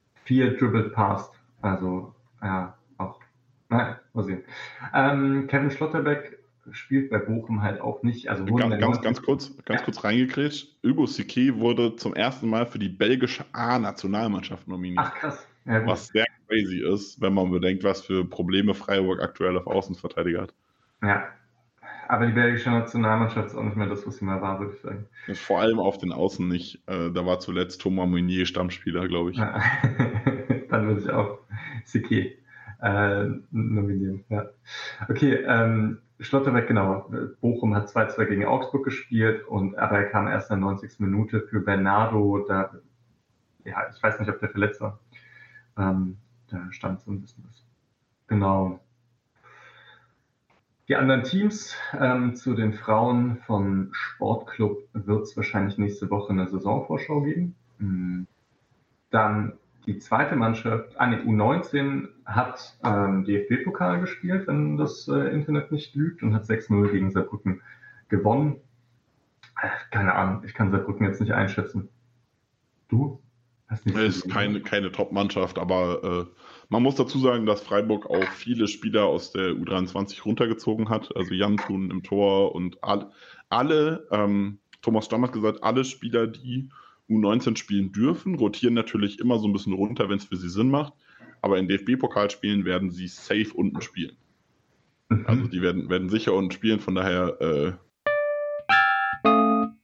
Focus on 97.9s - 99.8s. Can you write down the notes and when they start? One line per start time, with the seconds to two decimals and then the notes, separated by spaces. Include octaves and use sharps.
98.07 D5
98.69 G5 E6 F6 G#6 A6
99.25 A3 C#4 F5 D#6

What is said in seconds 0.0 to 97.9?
Vier Dribbled Passed, also ja, auch. Nein, mal sehen. Ähm, Kevin Schlotterbeck spielt bei Bochum halt auch nicht. Also ganz, ganz, ganz kurz, ganz ja. kurz reingekrätscht. Hugo Sique wurde zum ersten Mal für die belgische A-Nationalmannschaft nominiert. Ach krass. Ja, was sehr crazy ist, wenn man bedenkt, was für Probleme Freiburg aktuell auf Außenverteidiger hat. Ja. Aber die belgische Nationalmannschaft ist auch nicht mehr das, was sie mal war, würde ich sagen. Vor allem auf den Außen nicht. Äh, da war zuletzt Thomas Meunier Stammspieler, glaube ich. Ja. Dann würde ich auch Sique äh, nominieren. Ja. Okay, ähm, Schlotterbeck, genau. Bochum hat 2-2 gegen Augsburg gespielt und aber er kam erst in der 90. Minute für Bernardo. Da, ja, ich weiß nicht, ob der verletzt war. Ähm, da stand so ein bisschen was. Genau. Die anderen Teams ähm, zu den Frauen von Sportclub wird es wahrscheinlich nächste Woche eine Saisonvorschau geben. Mhm. Dann die zweite Mannschaft, ah nee, U19 hat ähm, DFB-Pokal gespielt, wenn das äh, Internet nicht lügt, und hat 6-0 gegen Saarbrücken gewonnen. Äh, keine Ahnung, ich kann Saarbrücken jetzt nicht einschätzen. Du? Es ist keine, keine Top-Mannschaft, aber äh, man muss dazu sagen, dass Freiburg auch viele Spieler aus der U23 runtergezogen hat. Also Jan Thun im Tor und all, alle, ähm, Thomas Stamm hat gesagt, alle Spieler, die U19 spielen dürfen, rotieren natürlich immer so ein bisschen runter, wenn es für sie Sinn macht. Aber in DFB-Pokalspielen werden sie safe unten spielen. Mhm. Also die werden, werden sicher unten spielen, von daher, äh,